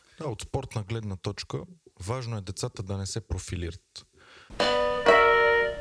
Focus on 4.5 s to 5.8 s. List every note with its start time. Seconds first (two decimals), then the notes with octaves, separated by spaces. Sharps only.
4.60 B3 D5
5.06 F#4 A#4 E5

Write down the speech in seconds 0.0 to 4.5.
Да, от спортна гледна точка, важно е децата да не се профилират.